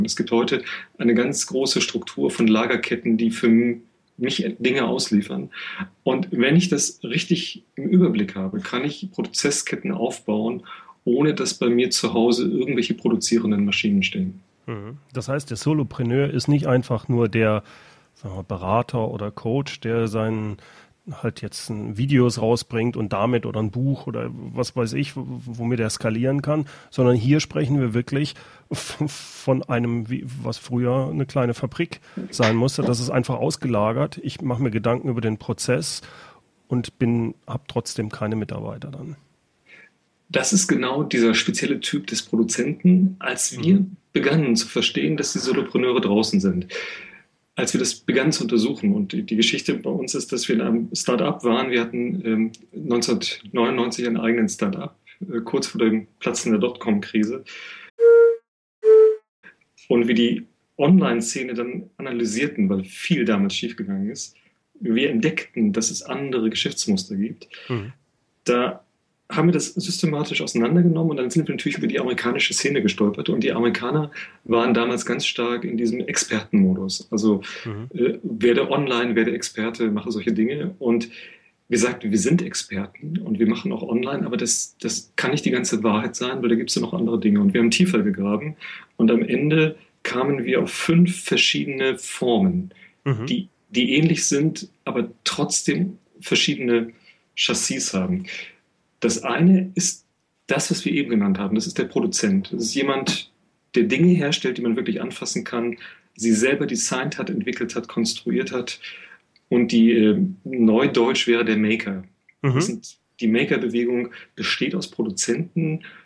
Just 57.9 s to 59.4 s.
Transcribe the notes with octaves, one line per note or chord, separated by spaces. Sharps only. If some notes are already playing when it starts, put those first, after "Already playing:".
A#4
A4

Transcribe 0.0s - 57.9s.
Und es gibt heute eine ganz große Struktur von Lagerketten, die für mich Dinge ausliefern. Und wenn ich das richtig im Überblick habe, kann ich Prozessketten aufbauen, ohne dass bei mir zu Hause irgendwelche produzierenden Maschinen stehen. Mhm. Das heißt, der Solopreneur ist nicht einfach nur der Berater oder Coach, der seinen halt jetzt Videos rausbringt und damit oder ein Buch oder was weiß ich, womit er skalieren kann, sondern hier sprechen wir wirklich von einem, was früher eine kleine Fabrik sein musste. Das ist einfach ausgelagert. Ich mache mir Gedanken über den Prozess und bin, habe trotzdem keine Mitarbeiter dann. Das ist genau dieser spezielle Typ des Produzenten, als wir mhm. begannen zu verstehen, dass die Solopreneure draußen sind als wir das begannen zu untersuchen. Und die, die, Geschichte bei uns ist, dass wir in einem Start-up waren. Wir hatten ähm, 1999 einen eigenen Start-up, äh, kurz vor dem Platzen der Dotcom-Krise.